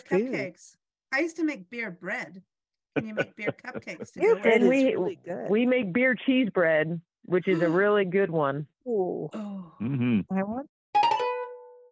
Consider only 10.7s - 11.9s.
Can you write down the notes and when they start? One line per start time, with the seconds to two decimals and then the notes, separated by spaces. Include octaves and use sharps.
10.95 G#5
11.03 A#5
11.11 A5
11.19 B4